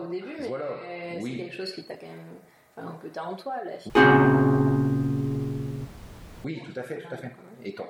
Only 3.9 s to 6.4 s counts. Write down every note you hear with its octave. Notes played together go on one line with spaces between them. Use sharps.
A#2 C#3 B3 C4 F#4 G#4